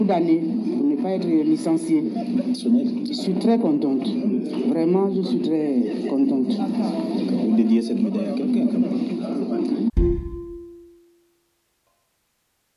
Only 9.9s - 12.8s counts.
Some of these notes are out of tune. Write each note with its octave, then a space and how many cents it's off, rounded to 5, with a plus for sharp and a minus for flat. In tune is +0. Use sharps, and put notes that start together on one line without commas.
F4 -30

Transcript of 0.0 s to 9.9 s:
d'années pour ne pas être licenciée. Je suis très contente. Vraiment, je suis très contente. Vous dédiez cette médaille à quelqu'un quand même